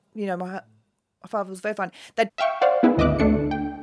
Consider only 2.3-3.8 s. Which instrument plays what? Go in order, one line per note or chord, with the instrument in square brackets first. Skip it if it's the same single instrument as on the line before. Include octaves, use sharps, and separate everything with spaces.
[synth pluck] E5 F5 G5 C#6
C5 D5 F5 F#5
B3 E4 G#4 B4
G#1 D2 D#5 E5 D6 F#6
D2 A3 D4 C#7
G5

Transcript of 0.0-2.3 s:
you know, my, my father was very fine. They'd